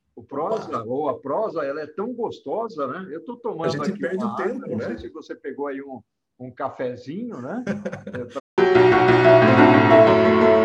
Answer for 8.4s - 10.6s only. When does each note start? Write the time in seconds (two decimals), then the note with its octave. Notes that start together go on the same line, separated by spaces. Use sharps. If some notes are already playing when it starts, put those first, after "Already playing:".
8.58 F#3 G4
8.75 B1
8.92 B1 F#4
9.08 B1
9.24 B1 E4
9.42 A2
9.48 C4
9.57 B1 D4
9.74 A2
9.90 A3 E4
10.07 F#2
10.25 A3
10.41 A3